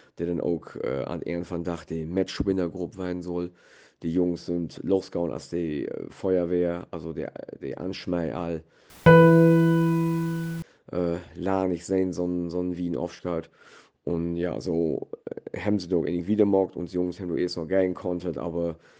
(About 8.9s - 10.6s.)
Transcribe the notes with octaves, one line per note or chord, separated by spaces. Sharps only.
E3 B4